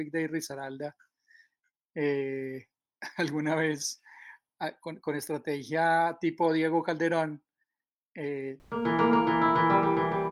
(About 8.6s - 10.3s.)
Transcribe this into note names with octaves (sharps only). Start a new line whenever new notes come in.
A#3
E3
A#3
A#3
E3
E4
E3
G3
G3
E3
G3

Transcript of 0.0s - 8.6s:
Big Day Risaralda, eh, alguna vez ah, con, estrategia tipo Diego Calderón, eh,